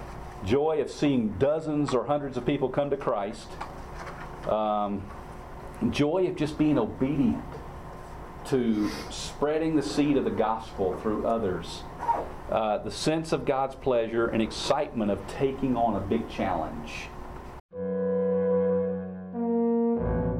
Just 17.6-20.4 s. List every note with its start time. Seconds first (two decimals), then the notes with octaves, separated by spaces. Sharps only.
17.74 F#2 B4
19.34 A#3
19.96 A1 F2 B2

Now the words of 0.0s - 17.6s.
joy of seeing dozens or hundreds of people come to Christ, um, joy of just being obedient to spreading the seed of the gospel through others, uh, the sense of God's pleasure and excitement of taking on a big challenge.